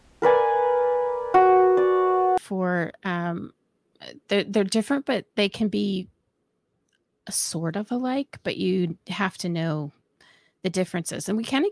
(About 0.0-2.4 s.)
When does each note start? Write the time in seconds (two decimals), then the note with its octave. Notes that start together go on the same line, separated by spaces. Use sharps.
0.22 A#4 B4 D5 G#5
1.34 F#4
1.77 D5